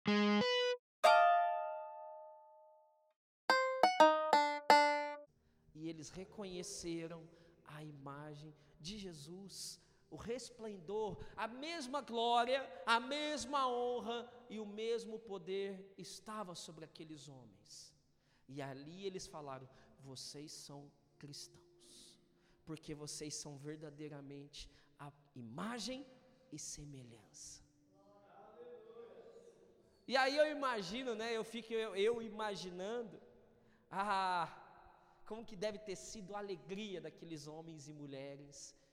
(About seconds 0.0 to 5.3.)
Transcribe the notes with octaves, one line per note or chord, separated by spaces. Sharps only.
G#3
B4
D#5 F5 A5 D6
C5
F#5
D#4
D4
D4